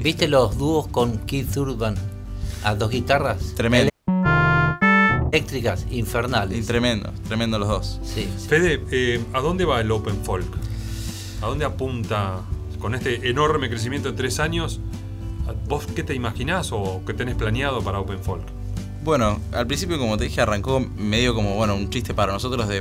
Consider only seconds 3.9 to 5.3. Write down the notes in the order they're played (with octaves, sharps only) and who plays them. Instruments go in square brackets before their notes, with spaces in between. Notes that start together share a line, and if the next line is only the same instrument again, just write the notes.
[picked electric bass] F#3
[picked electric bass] F1 C3 D#3 [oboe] F4
[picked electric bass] G3 [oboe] A4
[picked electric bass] D1 D#2 B2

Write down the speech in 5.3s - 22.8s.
eléctricas infernales. Y tremendo, tremendo los dos. Sí, sí. Fede, eh, ¿a dónde va el Open Folk? ¿A dónde apunta con este enorme crecimiento en tres años? ¿Vos qué te imaginás o qué tenés planeado para Open Folk? Bueno, al principio, como te dije, arrancó medio como, bueno, un chiste para nosotros de